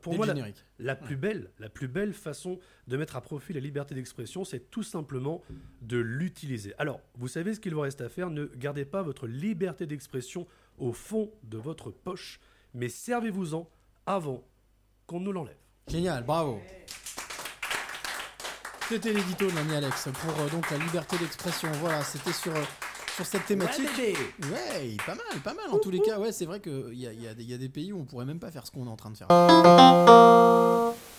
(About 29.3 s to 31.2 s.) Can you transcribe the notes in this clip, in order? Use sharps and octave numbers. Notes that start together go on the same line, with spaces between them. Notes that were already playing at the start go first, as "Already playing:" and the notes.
Already playing: F3
E4
F3
C4
A#3